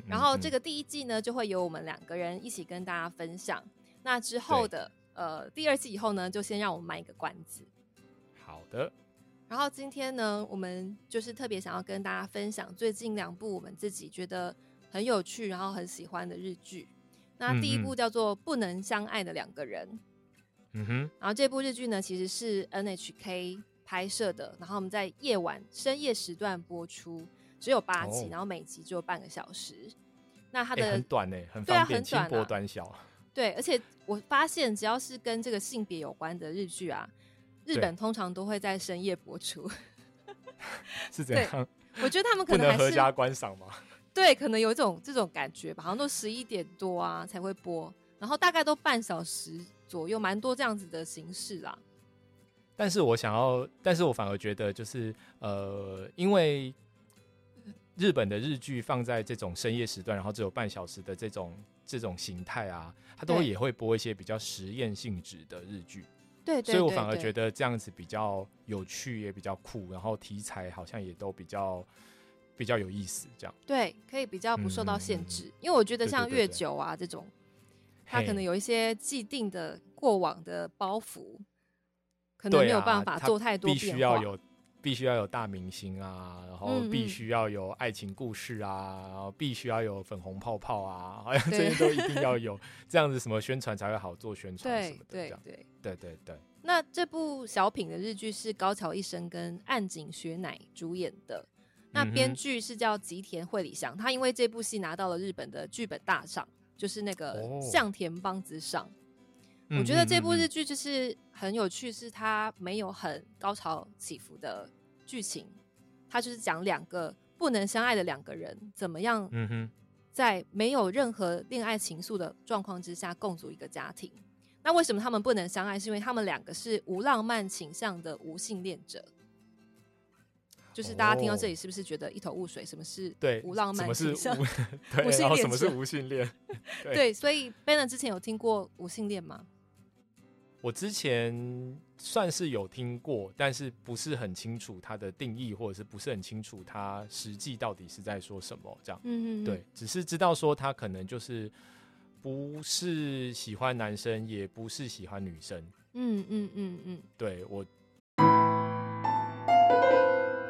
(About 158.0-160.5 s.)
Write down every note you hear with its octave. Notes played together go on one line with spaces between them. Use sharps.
A2 E3 B5
A5
F5
B4
C5
B4